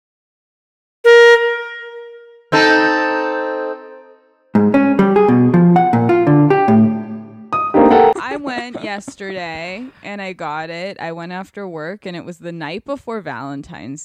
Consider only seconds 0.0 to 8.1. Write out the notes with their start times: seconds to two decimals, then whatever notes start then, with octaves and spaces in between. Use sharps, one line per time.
1.05 A#4
2.52 C4 D#4 A4
4.55 G#2
4.74 C#4
4.99 G3
5.16 G#4
5.28 B2
5.54 F3
5.76 F#5
5.93 A#2
6.09 F4
6.27 D3
6.50 G4
6.68 A2
7.53 D#6
7.74 A3 A#3 C4 D4 D#4 G4
7.90 A4 A#4 F#5 G5